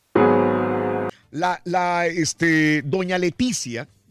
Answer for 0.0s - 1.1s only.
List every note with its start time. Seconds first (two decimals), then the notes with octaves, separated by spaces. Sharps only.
0.15 G#1 G#2 F#3 B3 G#4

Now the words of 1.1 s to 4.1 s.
La, la, este, doña Leticia,